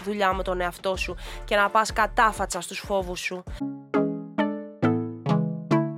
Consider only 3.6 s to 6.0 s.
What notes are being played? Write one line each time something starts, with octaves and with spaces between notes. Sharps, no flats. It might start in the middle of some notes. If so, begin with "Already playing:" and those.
Already playing: C#3 G#3 C#4
E3 G#3 C#4 G#4
G#3 D4 A4 D5
A2 E3 B3 E4 A4
C#3 E3 G#3
D3 A3 E4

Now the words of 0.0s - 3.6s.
δουλειά με τον εαυτό σου και να πας κατάφατσα στους φόβους σου.